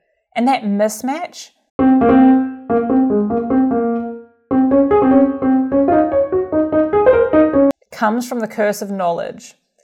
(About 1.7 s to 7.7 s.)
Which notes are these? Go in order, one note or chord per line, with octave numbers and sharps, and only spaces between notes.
C4
A#3
C4
A#3
C4
G#3
A#3
C4
A#3
C4
C#4
G#4
C4
C#4
C4
C#4
F4
D#4
C#5
F#4
D#4
D#4
G#4
C5
A#4
D#4
C#4